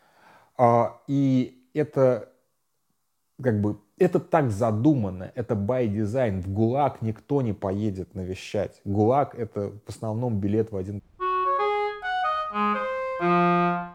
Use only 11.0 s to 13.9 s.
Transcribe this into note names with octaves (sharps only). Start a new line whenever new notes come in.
F#4
C#5
G#4
F#5
D#5
G#3
C5
F3